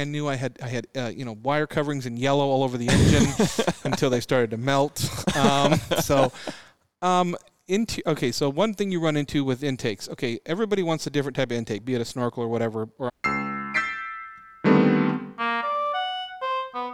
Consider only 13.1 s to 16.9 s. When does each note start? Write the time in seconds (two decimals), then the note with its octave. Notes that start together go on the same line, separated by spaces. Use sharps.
13.24 C#2 E6 C7
13.74 E6 G6 A6 B6 C7 D7
14.64 D3 D#3 G3 A3 B3 C4
15.39 A#3
15.63 D5
15.94 F#5
16.42 C5
16.75 B3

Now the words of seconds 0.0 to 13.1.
I knew, I had I had uh, you know wire coverings in yellow all over the engine until they started to melt. Um, so, um, into okay, so one thing you run into with intakes. Okay, everybody wants a different type of intake, be it a snorkel or whatever, or